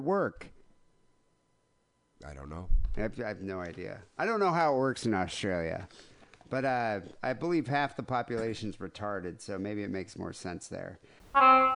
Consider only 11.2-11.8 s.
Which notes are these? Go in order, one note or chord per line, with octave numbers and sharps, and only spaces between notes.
C#4
C4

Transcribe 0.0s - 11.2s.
work? I don't know. I have, I have no idea. I don't know how it works in Australia, but uh, I believe half the population's retarded, so maybe it makes more sense there.